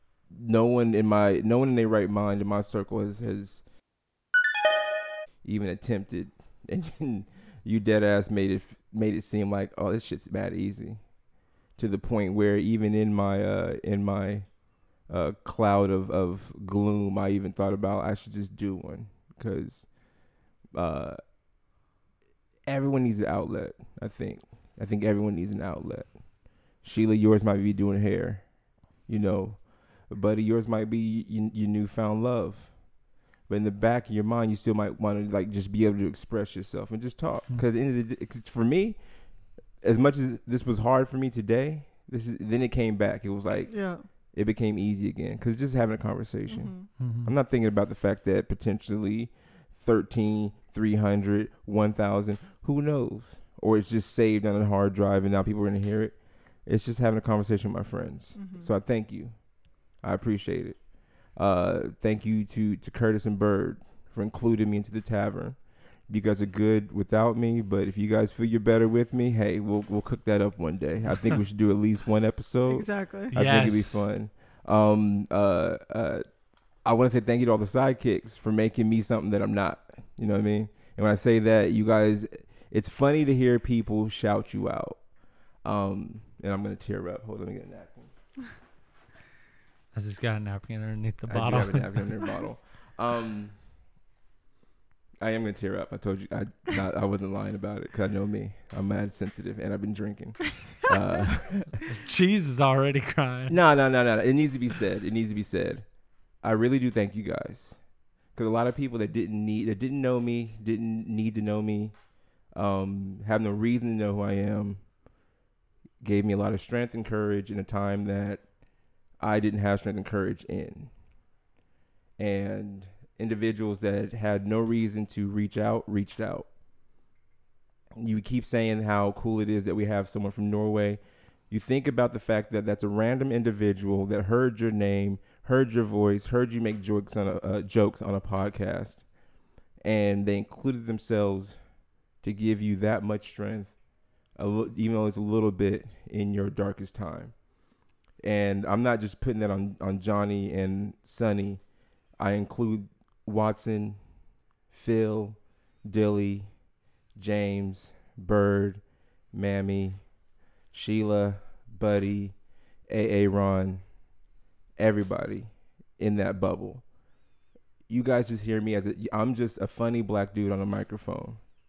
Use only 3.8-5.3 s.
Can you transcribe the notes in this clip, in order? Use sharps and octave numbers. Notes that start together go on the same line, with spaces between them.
F#6
A6
G#5
D#5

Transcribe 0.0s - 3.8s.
no one in my no one in their right mind in my circle has has